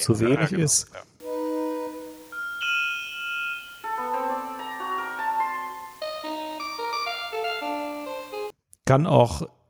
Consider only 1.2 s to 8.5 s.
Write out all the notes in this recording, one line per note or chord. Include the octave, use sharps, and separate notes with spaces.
D#4 B4
F6
F6 D#7 E7 F#7 G7
A4
B3
C4
D5
A#5
F#4
A#4
A5
C6
D#5
D#4
D6
A#4
D6
F5
A4
F5
D4
C5
G#4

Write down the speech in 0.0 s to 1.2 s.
zu wenig ja, genau. ist.